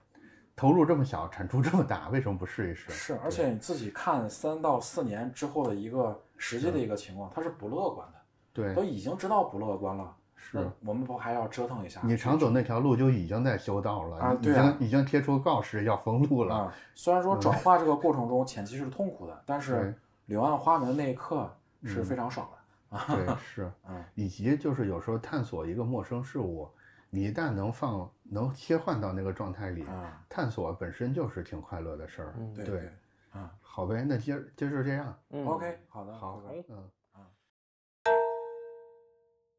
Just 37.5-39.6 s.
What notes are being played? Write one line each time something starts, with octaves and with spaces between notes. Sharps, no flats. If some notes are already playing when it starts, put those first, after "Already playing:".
A#4 E5 A5 A#5 G6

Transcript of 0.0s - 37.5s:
投入这么小，产出这么大？为什么不试一试？是，而且你自己看三到四年之后的一个实际的一个情况，它是不乐观的，对都，已经知道不乐观了，是那我们不还要折腾一下？你常走那条路就已经在修道了，已啊对啊经已经贴出告示要封路了。啊，虽然说转化这个过程中前期是痛苦的，但是柳暗花明的那一刻是非常爽的。对， 是，嗯，以及就是有时候探索一个陌生事物，你一旦能放能切换到那个状态里，啊，探索本身就是挺快乐的事儿。嗯对啊好呗，那今儿今儿就这样。嗯，OK，好的，好拜拜，嗯啊，